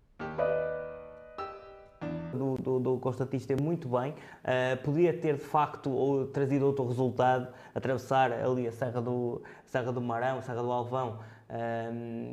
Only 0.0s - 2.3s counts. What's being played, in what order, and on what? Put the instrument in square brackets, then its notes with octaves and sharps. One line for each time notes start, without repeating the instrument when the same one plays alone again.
[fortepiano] D#2 G4
[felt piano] B4 D5 D#5
[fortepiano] G4 E6
E2 D4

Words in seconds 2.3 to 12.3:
do, do, do Constantino muito bem. Eh, podia ter de facto ou, trazido outro resultado, atravessar ali a Serra do, Serra do Marão, a Serra do Alvão um,